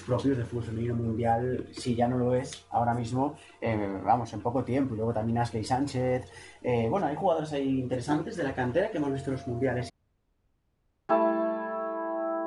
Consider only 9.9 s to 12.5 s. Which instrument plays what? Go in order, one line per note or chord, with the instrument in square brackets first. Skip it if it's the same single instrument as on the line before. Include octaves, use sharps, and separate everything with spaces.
[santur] G3 A3 E4 A5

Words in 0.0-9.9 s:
propios del fútbol femenino mundial, si ya no lo es ahora mismo, eh, vamos, en poco tiempo. Luego también Ashley Sánchez, eh, bueno, hay jugadores ahí interesantes de la cantera que hemos visto en los mundiales